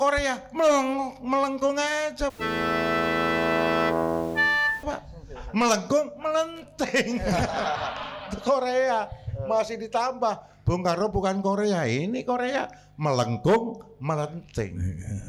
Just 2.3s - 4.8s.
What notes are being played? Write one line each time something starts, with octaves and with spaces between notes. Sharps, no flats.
E2 A3 E5
D5 A5